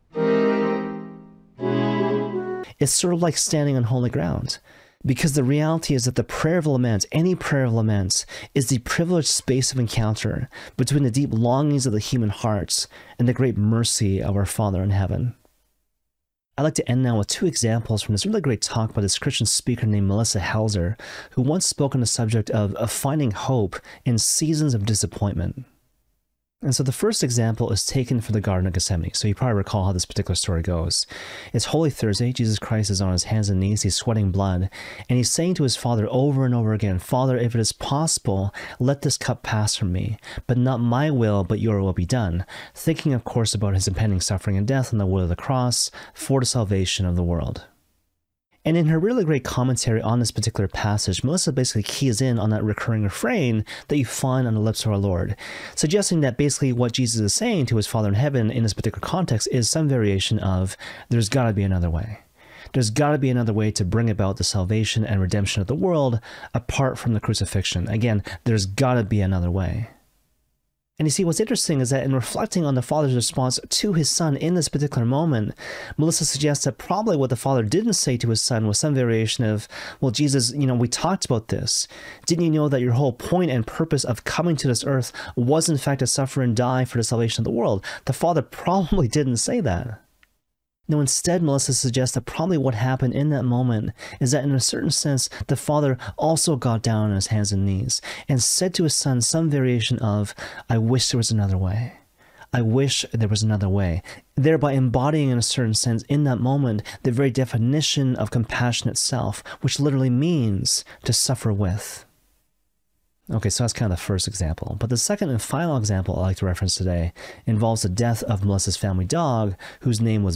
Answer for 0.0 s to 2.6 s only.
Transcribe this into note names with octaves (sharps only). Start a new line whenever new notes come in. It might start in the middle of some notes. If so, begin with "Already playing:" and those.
E3 G#3 C4 D#4 G4 A#4
B2 G#3 C#4 E4 F#4
G4
F#4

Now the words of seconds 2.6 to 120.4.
it's sort of like standing on holy ground. Because the reality is that the prayer of lament, any prayer of lament, is the privileged space of encounter between the deep longings of the human hearts and the great mercy of our Father in heaven. I'd like to end now with two examples from this really great talk by this Christian speaker named Melissa Helser, who once spoke on the subject of, of finding hope in seasons of disappointment. And so the first example is taken from the Garden of Gethsemane. So you probably recall how this particular story goes. It's Holy Thursday. Jesus Christ is on his hands and knees. He's sweating blood. And he's saying to his Father over and over again, Father, if it is possible, let this cup pass from me. But not my will, but your will be done. Thinking, of course, about his impending suffering and death on the wood of the cross for the salvation of the world. And in her really great commentary on this particular passage, Melissa basically keys in on that recurring refrain that you find on the lips of our Lord, suggesting that basically what Jesus is saying to his Father in heaven in this particular context is some variation of, there's got to be another way. There's got to be another way to bring about the salvation and redemption of the world apart from the crucifixion. Again, there's got to be another way. And you see, what's interesting is that in reflecting on the father's response to his son in this particular moment, Melissa suggests that probably what the father didn't say to his son was some variation of, Well, Jesus, you know, we talked about this. Didn't you know that your whole point and purpose of coming to this earth was, in fact, to suffer and die for the salvation of the world? The father probably didn't say that. No, instead, Melissa suggests that probably what happened in that moment is that in a certain sense, the father also got down on his hands and knees and said to his son some variation of, I wish there was another way. I wish there was another way, thereby embodying in a certain sense in that moment the very definition of compassion itself, which literally means to suffer with. Okay, so that's kind of the first example. But the second and final example I like to reference today involves the death of Melissa's family dog, whose name was